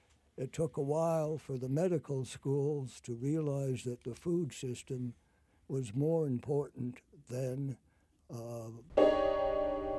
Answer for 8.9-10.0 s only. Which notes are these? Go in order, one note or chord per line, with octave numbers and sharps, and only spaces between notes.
D4 D#4 G4 G#4 C#5 D#5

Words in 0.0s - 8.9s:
It took a while for the medical schools to realize that the food system was more important than uh,